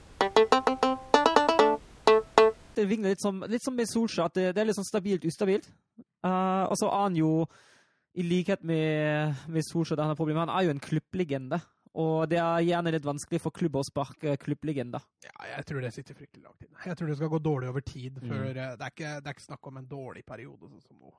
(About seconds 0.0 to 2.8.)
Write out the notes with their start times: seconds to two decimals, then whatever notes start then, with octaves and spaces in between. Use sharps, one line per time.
0.21 G3
0.36 A3
0.52 C4
0.67 C4
0.83 C4
1.14 D4
1.26 E4
1.36 D4
1.49 E4
1.59 A3 D4
2.07 A3
2.38 A3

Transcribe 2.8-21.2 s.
Det vingler litt som, litt som med Solskjær, at det, det, er litt sånn stabilt ustabilt. Uh, og så er han jo, i likhet med, med Solskjær, det han har problemer, han er jo en klubblegende. Og det er gjerne litt vanskelig for klubber å sparke klubblegender. Ja, jeg tror det sitter fryktelig langt inne. Jeg tror det skal gå dårlig over tid. mm. det, er ikke, det, er ikke, snakk om en dårlig periode sånn som nå.